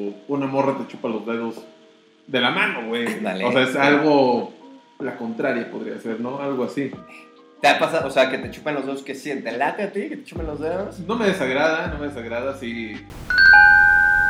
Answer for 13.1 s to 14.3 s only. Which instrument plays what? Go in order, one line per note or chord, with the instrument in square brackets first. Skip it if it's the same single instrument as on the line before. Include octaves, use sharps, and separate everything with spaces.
[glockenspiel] F#6
G6
F#6
G#5